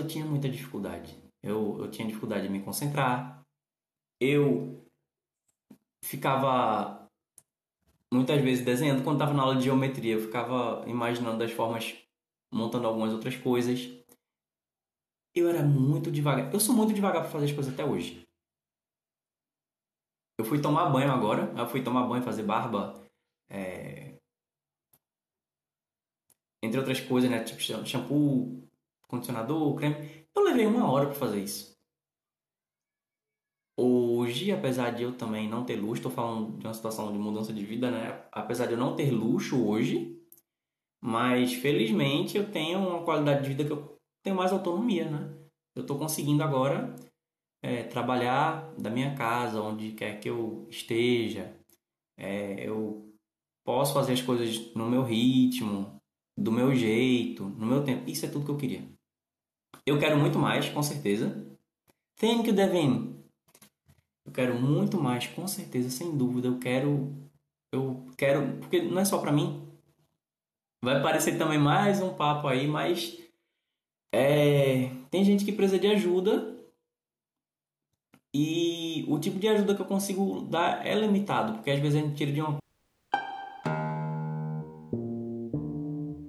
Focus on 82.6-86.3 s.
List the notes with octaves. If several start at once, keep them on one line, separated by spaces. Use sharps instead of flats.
G5
D#2
A#2
D#2 D3